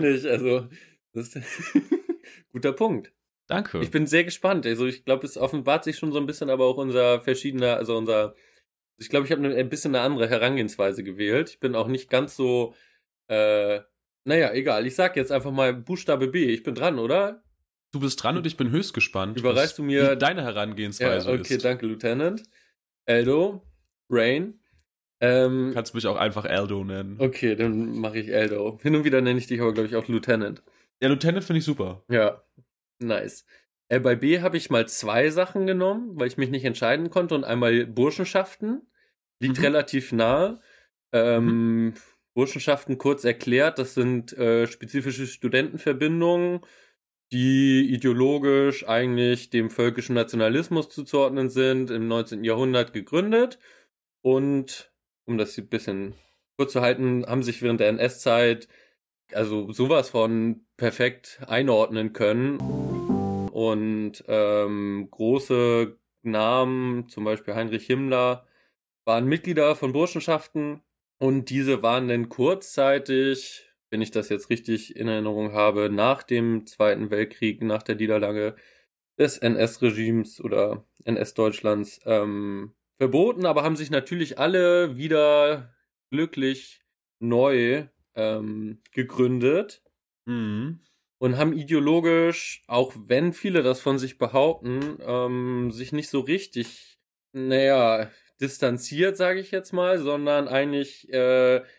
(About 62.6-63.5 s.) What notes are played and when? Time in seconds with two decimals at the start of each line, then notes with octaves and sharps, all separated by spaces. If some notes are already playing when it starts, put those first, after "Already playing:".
Already playing: C2 G3
62.69 D3 D4
62.89 F3 F4
63.09 G2 D3 G3 G4